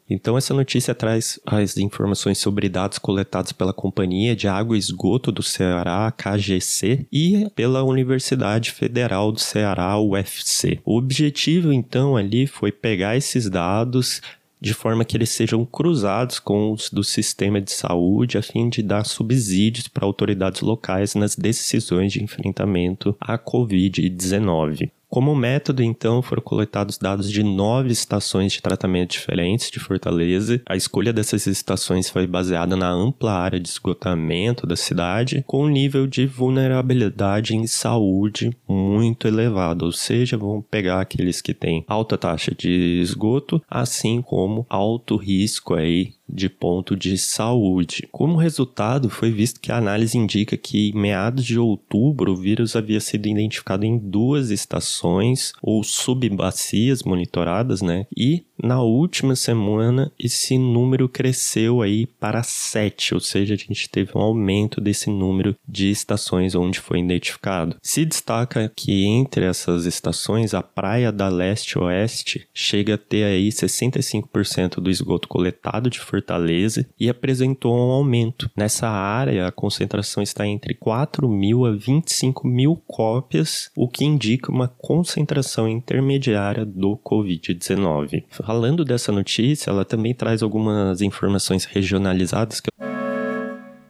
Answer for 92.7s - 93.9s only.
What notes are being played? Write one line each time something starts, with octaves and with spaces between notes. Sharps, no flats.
D3 G#3 A3 B3 A4 C#5